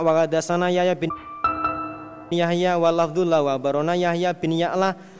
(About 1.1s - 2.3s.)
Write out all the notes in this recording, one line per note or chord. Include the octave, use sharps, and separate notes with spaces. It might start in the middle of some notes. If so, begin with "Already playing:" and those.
Already playing: D6
E6
E6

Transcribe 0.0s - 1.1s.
wa sana Yahya bin